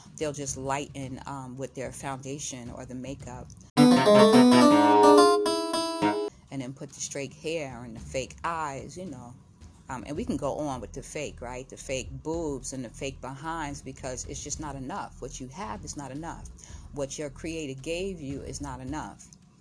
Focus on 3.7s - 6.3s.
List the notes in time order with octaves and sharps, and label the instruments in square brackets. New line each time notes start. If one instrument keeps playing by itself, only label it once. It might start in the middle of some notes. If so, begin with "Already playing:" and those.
[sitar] D3 [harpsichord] B3
[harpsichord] F3
[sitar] C3
[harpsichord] G#3
[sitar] C3
[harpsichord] A3
[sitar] C3 [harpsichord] B3
[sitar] B2 [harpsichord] E4
[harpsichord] D4
[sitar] G#2
[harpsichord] D4
F4
E4
E4
[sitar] G#2